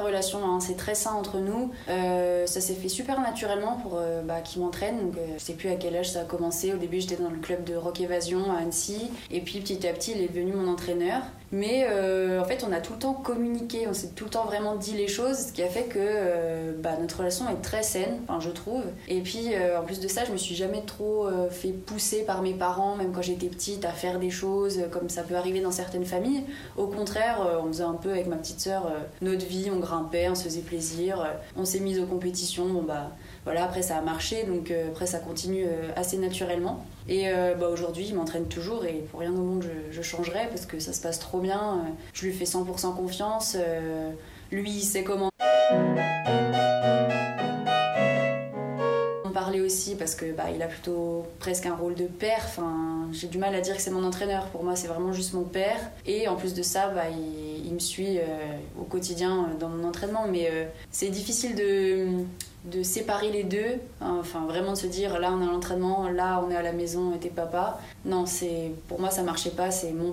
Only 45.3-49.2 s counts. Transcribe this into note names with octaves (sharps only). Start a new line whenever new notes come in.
D#5 F#5
D#3 F#3 B3
E5 G#5
B2 D#5 F#5
A#3
D#5 F#5
B2 A#3 D#5 F#5
E5 G#5
D#3 G#3 B3 D#5 F#5
D#5 F#5
C#3 G#3 B3 C#5 E5
C#3 G#3 B3
A#4 C#5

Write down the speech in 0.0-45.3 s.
relation. hein. C'est très sain entre nous. Ça s'est fait super naturellement pour bah, qu'il m'entraîne. Donc, je sais plus à quel âge ça a commencé. Au début, j'étais dans le club de rock évasion à Annecy. Et puis, petit à petit, il est devenu mon entraîneur. Mais euh, en fait, on a tout le temps communiqué. On s'est tout le temps vraiment dit les choses. Ce qui a fait que euh, bah, notre relation est très saine, enfin, je trouve. Et puis, euh, en plus de ça, je me suis jamais trop fait pousser par mes parents, même quand j'étais petite, à faire des choses comme ça peut arriver dans certaines familles. Au contraire, on faisait un peu avec ma petite sœur notre vie, on grimpait, on se faisait plaisir, on s'est mis aux compétitions. Bon bah voilà, après ça a marché, donc euh, après ça continue euh, assez naturellement. Et euh, bah, aujourd'hui, il m'entraîne toujours et pour rien au monde je, je changerai parce que ça se passe trop bien. Je lui fais 100% confiance. lui, il sait comment